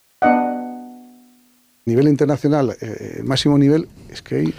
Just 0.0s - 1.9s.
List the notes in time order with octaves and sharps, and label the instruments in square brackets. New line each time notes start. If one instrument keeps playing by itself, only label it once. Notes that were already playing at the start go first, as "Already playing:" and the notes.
[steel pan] B3 D4 D#5 F#5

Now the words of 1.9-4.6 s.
nivel internacional, eh, el máximo nivel, es que hay